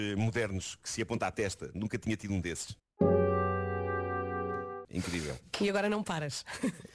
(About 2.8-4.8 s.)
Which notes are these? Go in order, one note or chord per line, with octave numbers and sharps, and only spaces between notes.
F#2 B3 G4 G#4 C#5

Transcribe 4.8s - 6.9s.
Incrível. E agora não paras.